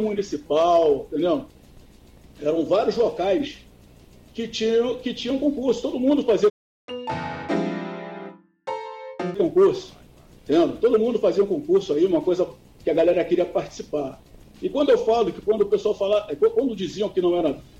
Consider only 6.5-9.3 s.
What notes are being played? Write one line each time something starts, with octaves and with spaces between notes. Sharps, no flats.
B3 F7
F#1 E2 A5
F3 G3 G#3 C4 D4 E4
A4 C5 A#5
F3 F#3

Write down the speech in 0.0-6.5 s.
Municipal, entendeu? Eram vários locais que tinham, que tinham concurso, todo mundo fazia